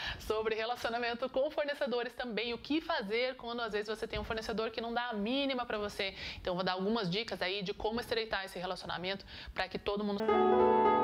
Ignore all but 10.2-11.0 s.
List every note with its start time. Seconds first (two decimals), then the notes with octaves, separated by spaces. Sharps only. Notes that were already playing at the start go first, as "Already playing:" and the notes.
Already playing: A3
10.28 G#4
10.34 F#4
10.52 B4
10.60 A4
10.85 G#4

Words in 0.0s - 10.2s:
sobre relacionamento com fornecedores também, o que fazer quando às vezes você tem um fornecedor que não dá a mínima para você. Então vou dar algumas dicas aí de como estreitar esse relacionamento para que todo mundo